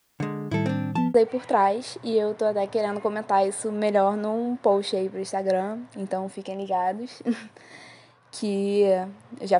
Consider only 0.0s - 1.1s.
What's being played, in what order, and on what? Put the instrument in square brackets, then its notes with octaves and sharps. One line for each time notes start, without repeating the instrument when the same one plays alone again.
[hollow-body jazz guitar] D3 G#3
[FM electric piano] A2 D#3 G3 [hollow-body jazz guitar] E4 A4
[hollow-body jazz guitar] C4 D4
[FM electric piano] F3 B3 [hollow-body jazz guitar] A5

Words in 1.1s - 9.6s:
aí por trás e eu tô até querendo comentar isso melhor num post aí pro Instagram, então fiquem ligados. que eu já